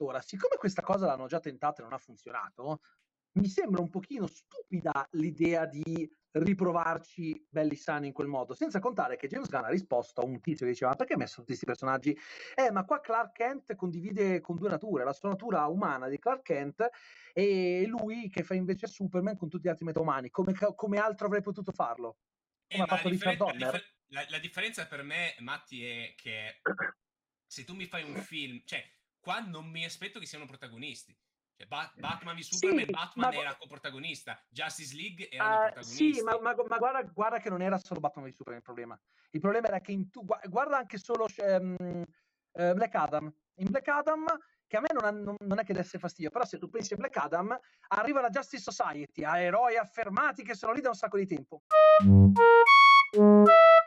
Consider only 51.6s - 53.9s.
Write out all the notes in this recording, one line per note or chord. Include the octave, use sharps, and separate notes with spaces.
D#5
G2
A#4
C#6
G#3
E5